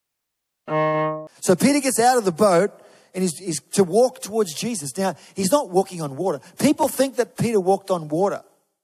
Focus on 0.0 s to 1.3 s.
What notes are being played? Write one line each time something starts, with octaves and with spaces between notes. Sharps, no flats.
D#3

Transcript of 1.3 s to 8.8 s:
So Peter gets out of the boat and he's, he's to walk towards Jesus. Now, he's not walking on water. People think that Peter walked on water.